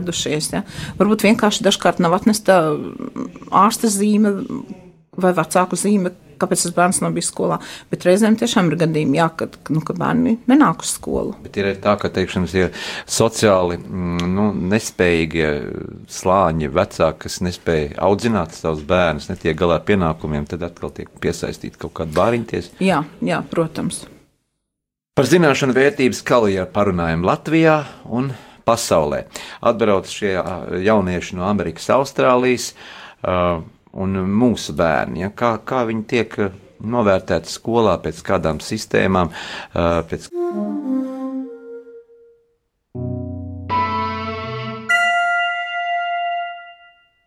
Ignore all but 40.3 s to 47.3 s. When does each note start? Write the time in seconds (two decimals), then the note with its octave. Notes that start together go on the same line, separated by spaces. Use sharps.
40.31 F4
40.52 G#3
40.66 D4
40.82 C4
41.43 A#4
42.95 F#2 B2
43.70 A3 B5
44.89 F5 F6 B6 F7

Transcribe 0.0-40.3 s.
radušies. Ja? Varbūt vienkārši dažkārt nav atnesta ārsta zīme vai vecāku zīme, kāpēc tas bērns nav bijis skolā. Bet reizēm tiešām ir gadījumi, jā, kad, nu, ka bērni nenāk uz skolu. Bet ir tā, ka teiksim, ir sociāli mm, nu, nespējīgie slāņi, vecāki, kas nespēja audzināt savus bērnus, netiek galā ar pienākumiem, tad atkal tiek piesaistīti kaut kādi bāriņties. Jā, jā, protams. Par zināšanu vērtības kalijā parunājam Latvijā un pasaulē. Atbrauc šie jaunieši no Amerikas, Austrālijas. Uh, un mūsu bērni. Ja, kā, kā viņi tiek eh, novērtēti skolā pēc kādām sistēmām, eh, pēc